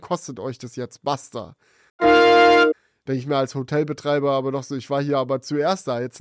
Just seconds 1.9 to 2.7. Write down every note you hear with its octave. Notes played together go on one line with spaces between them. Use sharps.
D#4 F4 A#4 F5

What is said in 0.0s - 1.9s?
kostet euch das jetzt. Basta.